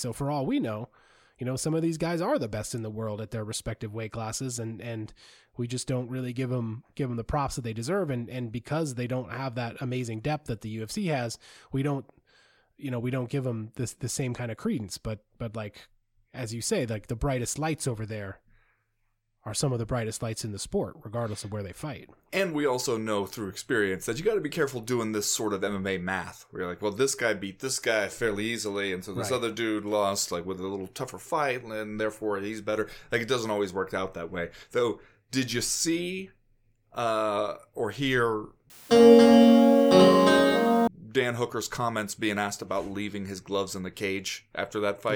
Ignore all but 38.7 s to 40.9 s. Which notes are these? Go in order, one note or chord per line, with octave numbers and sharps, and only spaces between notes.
A#3 C#4
A#3
F#3
G#3
D#4
A#3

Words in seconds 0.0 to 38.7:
So for all we know, you know, some of these guys are the best in the world at their respective weight classes, and and we just don't really give them give them the props that they deserve. And and because they don't have that amazing depth that the UFC has, we don't, you know, we don't give them this the same kind of credence. But but like as you say, like the brightest lights over there are some of the brightest lights in the sport, regardless of where they fight. And we also know through experience that you got to be careful doing this sort of MMA math, where you're like, well, this guy beat this guy fairly easily, and so this Right. other dude lost like with a little tougher fight, and therefore he's better. Like it doesn't always work out that way. Though, did you see uh, or hear